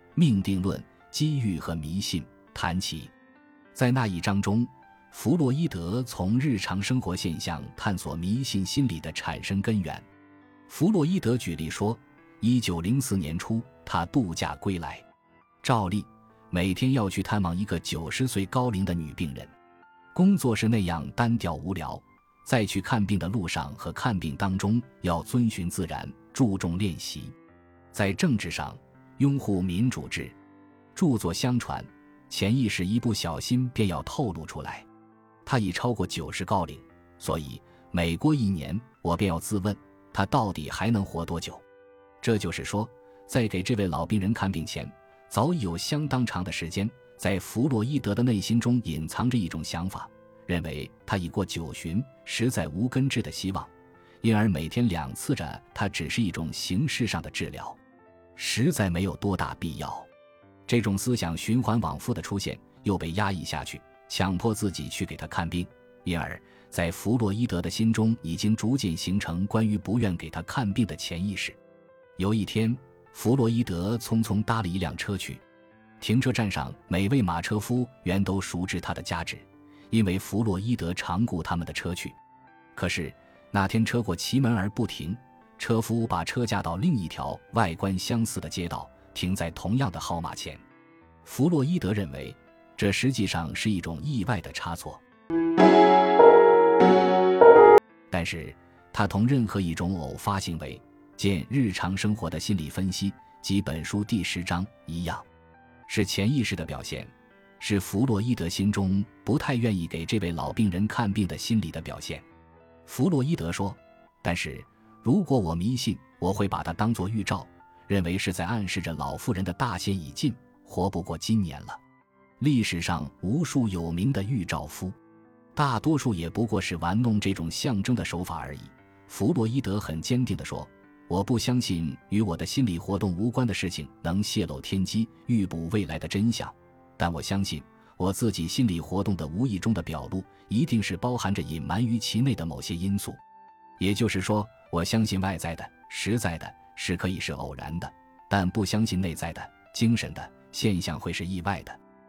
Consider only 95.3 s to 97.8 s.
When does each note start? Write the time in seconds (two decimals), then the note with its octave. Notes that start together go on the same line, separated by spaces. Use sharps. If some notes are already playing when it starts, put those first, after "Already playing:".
Already playing: E3
95.58 F#3 C#4 E4 G#4
96.19 A#4
96.80 F#3 C#4 F#4
97.41 A#4
97.56 G#4